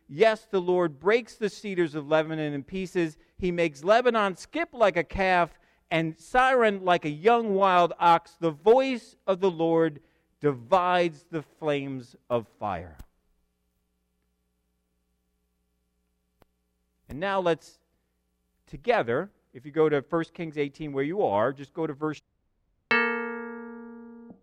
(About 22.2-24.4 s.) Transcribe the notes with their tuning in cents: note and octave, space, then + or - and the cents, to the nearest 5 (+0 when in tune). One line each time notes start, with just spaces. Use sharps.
A#3 +10 A4 -5